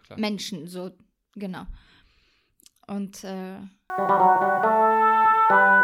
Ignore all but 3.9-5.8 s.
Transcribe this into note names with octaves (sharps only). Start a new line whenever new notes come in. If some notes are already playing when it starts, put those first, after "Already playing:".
Already playing: F#4
G3
G3
F#3
G3
A3 A4
G3 B4